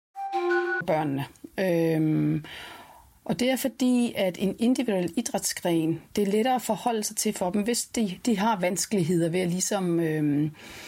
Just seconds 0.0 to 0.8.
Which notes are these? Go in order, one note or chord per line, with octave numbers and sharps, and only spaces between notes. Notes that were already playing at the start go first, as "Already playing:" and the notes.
G5
F4 G5
F#6
F#4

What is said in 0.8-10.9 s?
børnene. Øh, og det er fordi, at en individuel idrætsgren, det er lettere at forholde sig til for dem, hvis de, de har vanskeligheder ved at ligesom... Øh,